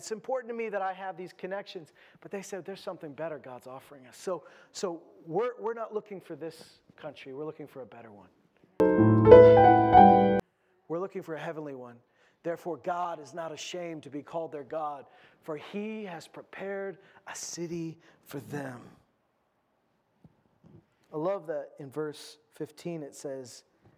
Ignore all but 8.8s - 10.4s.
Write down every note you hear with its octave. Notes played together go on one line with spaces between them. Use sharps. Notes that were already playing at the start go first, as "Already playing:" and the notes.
Already playing: F#3 D#4 A4 C5
A2
A4
E4 B4
G5
E4 F#5
F#5
G3 G5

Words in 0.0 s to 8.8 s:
It's important to me that I have these connections. But they said there's something better God's offering us. So, so we're, we're not looking for this country, we're looking for a better one.